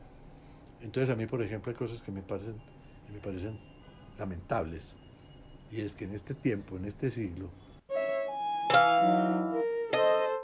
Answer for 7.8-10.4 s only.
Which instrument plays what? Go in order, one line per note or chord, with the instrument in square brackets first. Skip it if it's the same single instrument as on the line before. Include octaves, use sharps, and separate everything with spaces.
[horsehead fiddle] C#5 E5
G#5
[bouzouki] E3 F5
[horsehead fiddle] F#3 D#4
A#4
[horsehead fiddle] A4 C5 [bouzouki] D#5